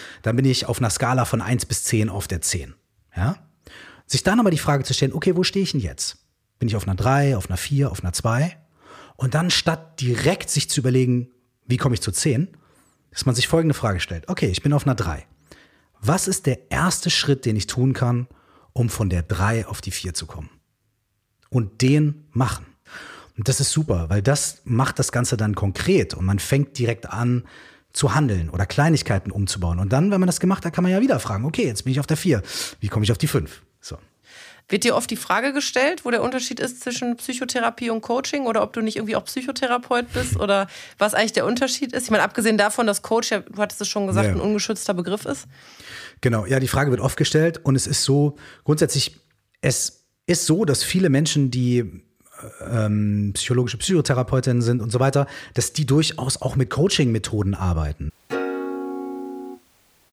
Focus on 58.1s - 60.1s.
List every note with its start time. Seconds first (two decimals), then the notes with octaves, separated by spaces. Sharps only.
58.30 B3 C#4 F#4 A#4 C5 D#5